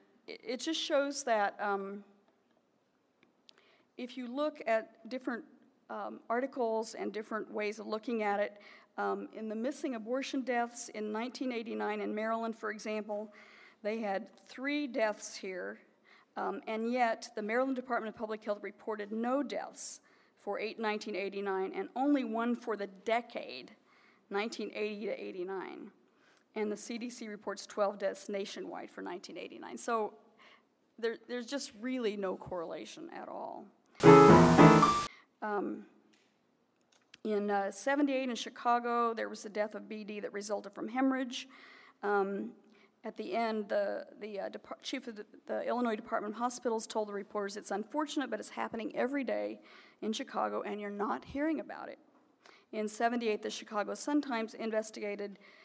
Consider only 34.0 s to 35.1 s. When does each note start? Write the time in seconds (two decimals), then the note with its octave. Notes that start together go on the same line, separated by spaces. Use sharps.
34.03 C#3 E3 G#4 A4
34.28 A#1 E2 F3 B5
34.58 D#3 E3 A3 D4 E4
34.82 D6